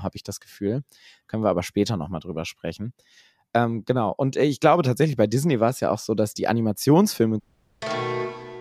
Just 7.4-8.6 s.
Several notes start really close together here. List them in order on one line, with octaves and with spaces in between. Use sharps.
A3 D#3 B2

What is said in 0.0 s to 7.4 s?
habe ich das Gefühl. Können wir aber später nochmal drüber sprechen. Ähm, genau. Und äh, ich glaube tatsächlich, bei Disney war es ja auch so, dass die Animationsfilme